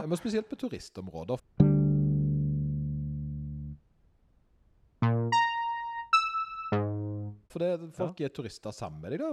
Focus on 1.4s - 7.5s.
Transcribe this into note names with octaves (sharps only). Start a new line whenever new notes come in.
D2 D3 G3 D4
A#2
A#5
E6
G#2